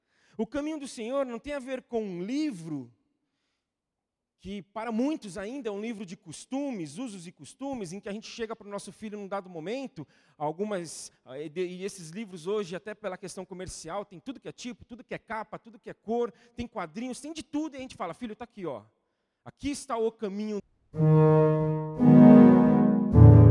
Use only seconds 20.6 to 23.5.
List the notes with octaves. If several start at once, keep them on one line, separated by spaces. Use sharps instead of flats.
D#3
D#3 F#3 G#3 B3
E2 A2 D3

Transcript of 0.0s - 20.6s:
O caminho do Senhor não tem a ver com um livro que para muitos ainda é um livro de costumes, usos e costumes, em que a gente chega para o nosso filho num dado momento, algumas, eh, e esses livros hoje, até pela questão comercial, tem tudo que é tipo, tudo que é capa, tudo que é cor, tem quadrinhos, tem de tudo, e a gente fala, filho, está aqui, ó. Aqui está o caminho